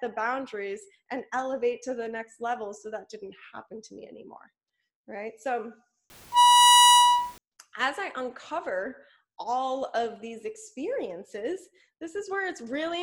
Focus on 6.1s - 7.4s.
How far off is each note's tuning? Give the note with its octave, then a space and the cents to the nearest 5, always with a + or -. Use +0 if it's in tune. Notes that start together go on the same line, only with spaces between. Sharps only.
B5 -25